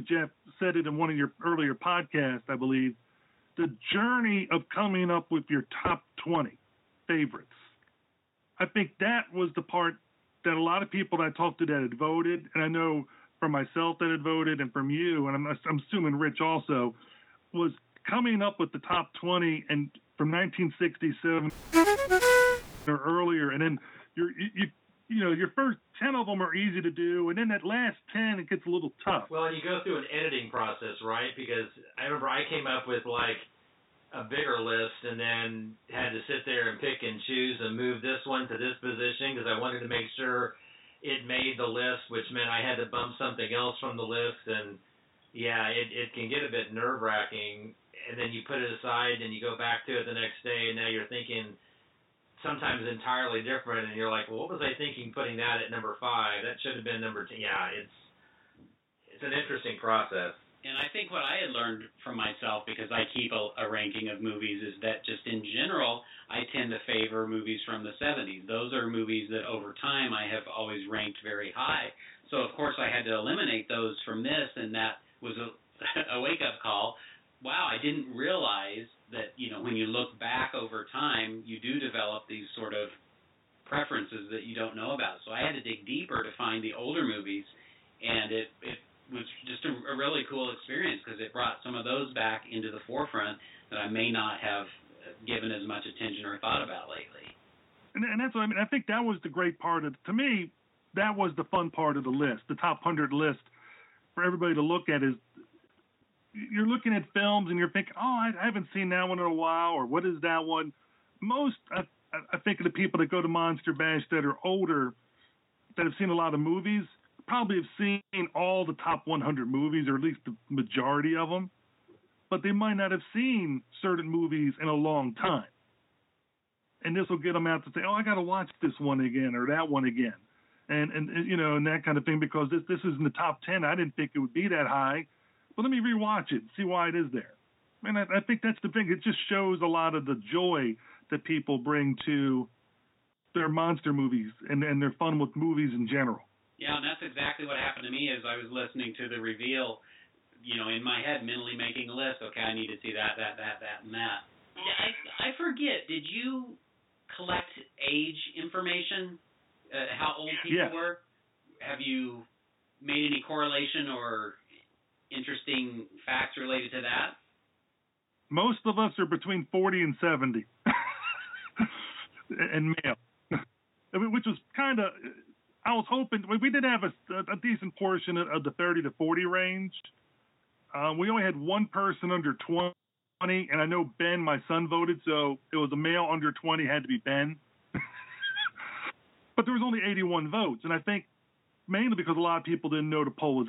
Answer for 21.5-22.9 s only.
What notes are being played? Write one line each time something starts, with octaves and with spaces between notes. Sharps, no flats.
E4
G#4
C#5
F#4
B4